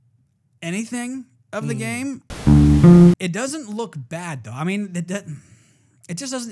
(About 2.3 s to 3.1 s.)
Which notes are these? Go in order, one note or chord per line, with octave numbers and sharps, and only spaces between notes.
D2
F3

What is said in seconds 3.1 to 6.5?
It doesn't look bad though. I mean, it, it just doesn't.